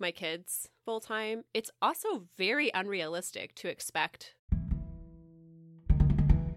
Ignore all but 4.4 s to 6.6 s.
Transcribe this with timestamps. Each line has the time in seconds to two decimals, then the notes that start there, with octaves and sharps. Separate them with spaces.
4.52 E3
4.71 E3
5.90 D#3
6.00 D#3
6.10 E3
6.18 D#3
6.29 E3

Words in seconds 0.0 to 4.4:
my kids full time, it's also very unrealistic to expect